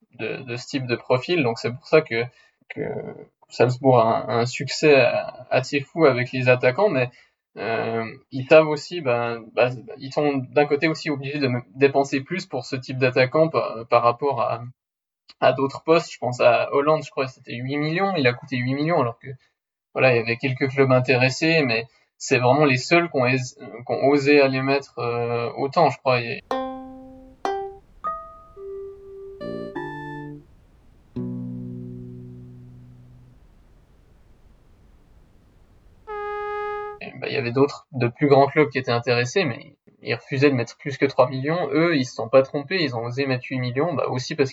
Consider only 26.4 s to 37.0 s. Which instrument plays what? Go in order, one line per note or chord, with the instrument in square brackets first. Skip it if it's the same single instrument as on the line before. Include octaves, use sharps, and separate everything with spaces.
[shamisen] C4
G4
[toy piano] E5 D#6
[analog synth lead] G4
[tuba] A#1 [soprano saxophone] D5
[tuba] D3 [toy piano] D4 F4 [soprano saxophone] A5
[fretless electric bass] B2 F#3
[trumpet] G#4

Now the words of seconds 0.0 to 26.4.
de, de, ce type de profil. Donc c'est pour ça que, que Salzbourg a un, succès assez fou avec les attaquants, mais euh, ils savent aussi, ben, bah, ils sont d'un côté aussi obligés de dépenser plus pour ce type d'attaquant par, par, rapport à, à d'autres postes. Je pense à Hollande, je crois que c'était 8 millions, il a coûté 8 millions alors que voilà, il y avait quelques clubs intéressés, mais c'est vraiment les seuls qui ont, osé aller mettre euh, autant, je crois.